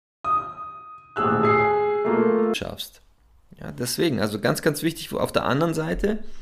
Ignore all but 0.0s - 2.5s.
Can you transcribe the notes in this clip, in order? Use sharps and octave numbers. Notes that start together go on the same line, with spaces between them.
D#6
D#1 A1 G#4 E6 F#6
G#4 C7
A3 A#3 F4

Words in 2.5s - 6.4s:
schaffst. Ja, deswegen, also ganz, ganz wichtig, auf der anderen Seite,